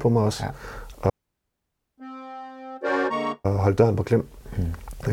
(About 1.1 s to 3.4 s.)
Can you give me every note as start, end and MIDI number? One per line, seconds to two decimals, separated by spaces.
2.00 2.77 60
2.83 3.08 61
2.83 3.08 66
2.83 3.08 70
2.83 3.08 72
2.83 3.08 74
3.10 3.32 50
3.10 3.32 56
3.10 3.32 58
3.10 3.32 82
3.10 3.32 85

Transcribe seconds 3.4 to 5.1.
og holdt døren på klem. Mm.